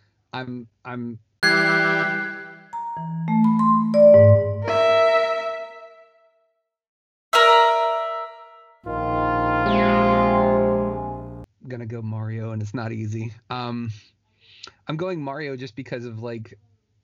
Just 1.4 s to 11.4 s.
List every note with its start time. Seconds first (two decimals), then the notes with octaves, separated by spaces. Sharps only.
1.43 E3 G3 F#6 G#6 C7
2.73 A#5
2.97 E3
3.28 A3
3.44 B5
3.59 C6
3.94 D5
4.14 G#2
4.63 A#4 E5
7.33 A#4 D5 E5
8.87 A#1 D#3 F4
9.66 C3 G#3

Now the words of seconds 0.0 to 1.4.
I'm I'm